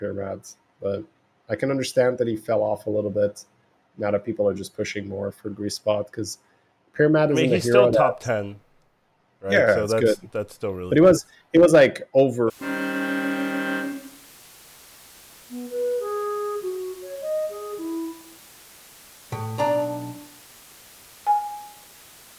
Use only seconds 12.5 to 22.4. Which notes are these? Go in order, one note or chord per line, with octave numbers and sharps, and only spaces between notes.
D#3 G3 C#4 C5
B3
B4
G#4
F#4
C#5
D#5
G#4
E4
A2
B1 D4 D5 A#5
G#5